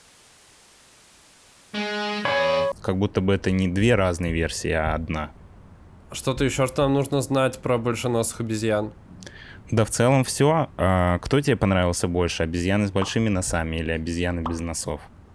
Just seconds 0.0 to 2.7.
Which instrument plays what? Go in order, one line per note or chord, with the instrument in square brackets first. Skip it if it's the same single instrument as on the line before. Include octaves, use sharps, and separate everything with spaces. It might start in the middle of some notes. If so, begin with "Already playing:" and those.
[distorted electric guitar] G#3
[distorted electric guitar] E2 G#4 [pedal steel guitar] C#5 B5